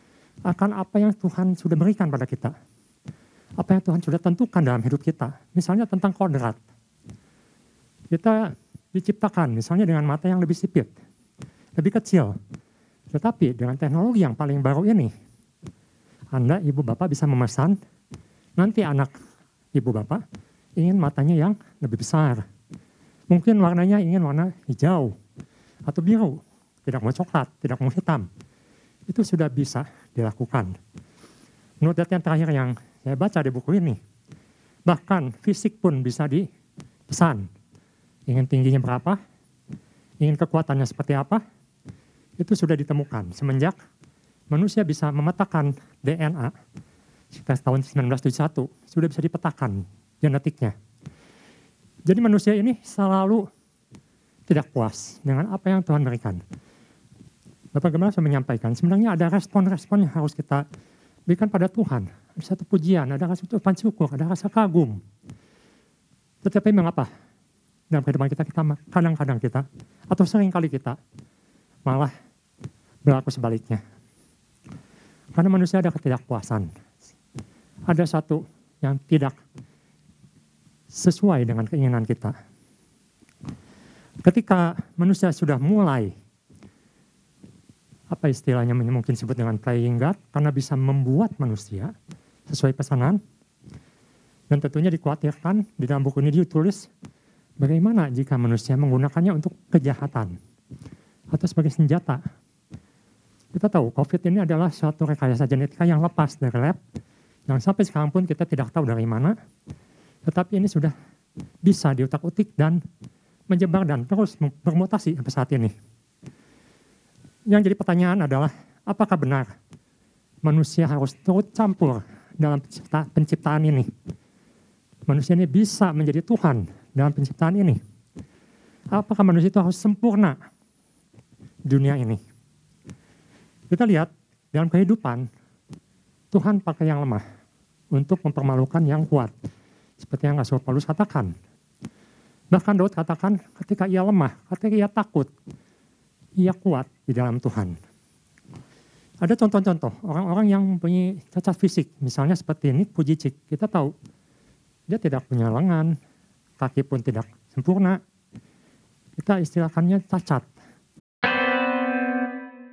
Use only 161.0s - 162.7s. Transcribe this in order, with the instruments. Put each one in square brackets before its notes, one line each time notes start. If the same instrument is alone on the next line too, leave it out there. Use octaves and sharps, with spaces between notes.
[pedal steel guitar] B3 C4 B4 C5 D5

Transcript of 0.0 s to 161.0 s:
akan apa yang Tuhan sudah berikan pada kita apa yang Tuhan sudah tentukan dalam hidup kita. Misalnya tentang kodrat. Kita diciptakan misalnya dengan mata yang lebih sipit, lebih kecil. Tetapi dengan teknologi yang paling baru ini, Anda, Ibu Bapak bisa memesan, nanti anak Ibu Bapak ingin matanya yang lebih besar. Mungkin warnanya ingin warna hijau atau biru, tidak mau coklat, tidak mau hitam. Itu sudah bisa dilakukan. Menurut yang terakhir yang saya baca di buku ini. Bahkan fisik pun bisa dipesan. Ingin tingginya berapa, ingin kekuatannya seperti apa, itu sudah ditemukan semenjak manusia bisa memetakan DNA sekitar tahun 1971 sudah bisa dipetakan genetiknya. Jadi manusia ini selalu tidak puas dengan apa yang Tuhan berikan. Bapak Gembala saya menyampaikan, sebenarnya ada respon-respon yang harus kita berikan pada Tuhan. Ada satu pujian, ada rasa ucapan syukur, ada rasa kagum. Tetapi mengapa? Dalam kehidupan kita, kita kadang-kadang kita, atau sering kali kita, malah berlaku sebaliknya. Karena manusia ada ketidakpuasan. Ada satu yang tidak sesuai dengan keinginan kita. Ketika manusia sudah mulai apa istilahnya mungkin disebut dengan playing God karena bisa membuat manusia sesuai pesanan. Dan tentunya dikhawatirkan di dalam buku ini ditulis bagaimana jika manusia menggunakannya untuk kejahatan atau sebagai senjata. Kita tahu COVID ini adalah suatu rekayasa genetika yang lepas dari lab yang sampai sekarang pun kita tidak tahu dari mana. Tetapi ini sudah bisa diutak-utik dan menyebar dan terus bermutasi sampai saat ini yang jadi pertanyaan adalah apakah benar manusia harus turut campur dalam pencipta, penciptaan ini? Manusia ini bisa menjadi Tuhan dalam penciptaan ini. apakah manusia itu harus sempurna dunia ini? Kita lihat dalam kehidupan, Tuhan pakai yang lemah untuk mempermalukan yang kuat. Seperti yang Rasul Paulus katakan. Bahkan Daud katakan ketika ia lemah, ketika ia takut, ia kuat di dalam Tuhan. Ada contoh-contoh orang-orang yang punya cacat fisik, misalnya seperti ini Pujicik. Kita tahu dia tidak punya lengan, kaki pun tidak sempurna. Kita istilahkannya cacat.